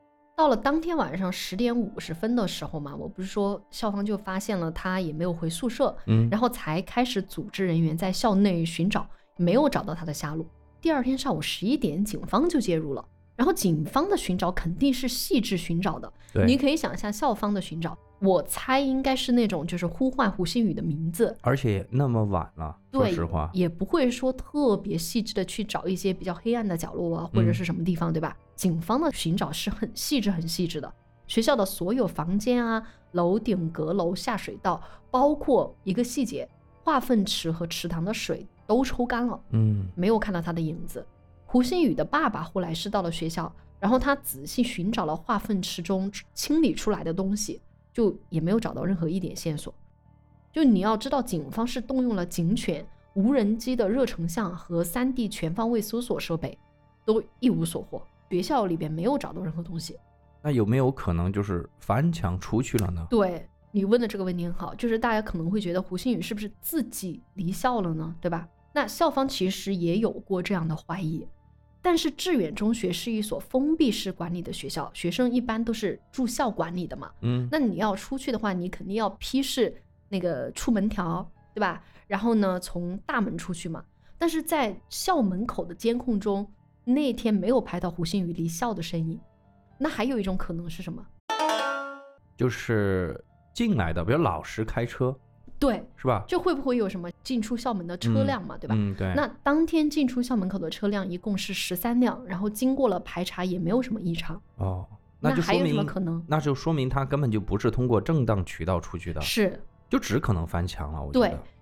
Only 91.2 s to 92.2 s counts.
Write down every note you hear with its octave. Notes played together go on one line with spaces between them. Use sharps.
A4
D#4
A3
C#4